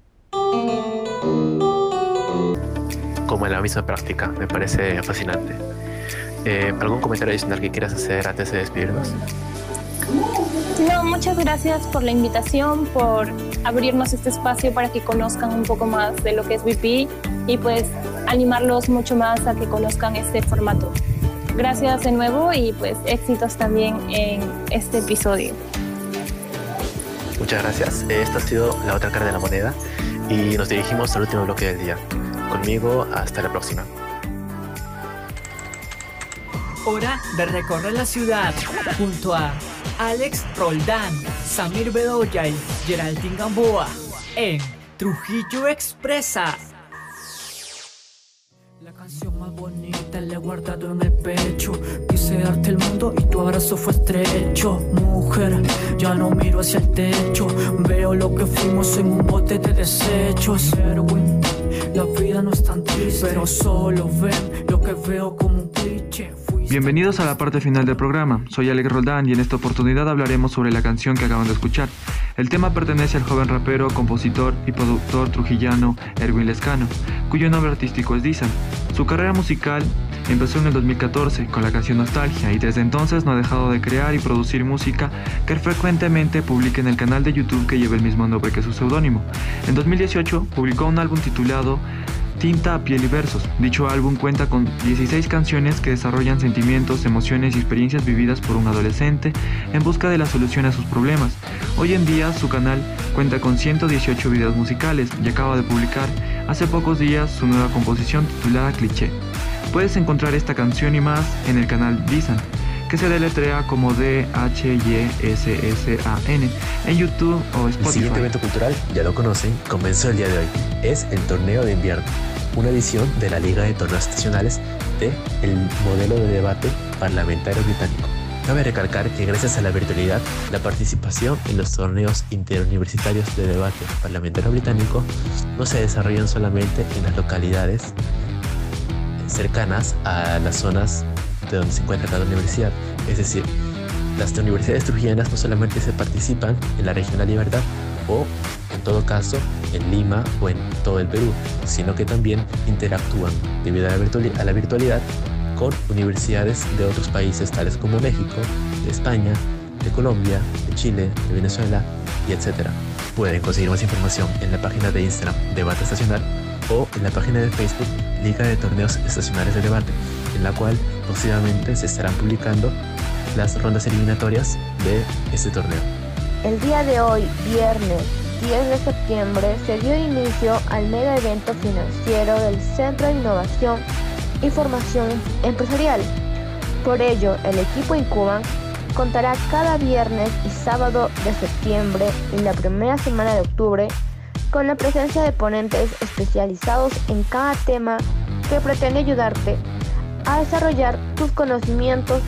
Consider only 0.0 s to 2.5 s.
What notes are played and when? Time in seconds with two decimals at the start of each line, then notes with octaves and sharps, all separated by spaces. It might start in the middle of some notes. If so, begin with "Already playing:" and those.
0.33 G4
0.52 A#3
0.68 A3
1.06 B4
1.22 D#2
1.61 G4
1.92 F#4
2.15 B4
2.28 F2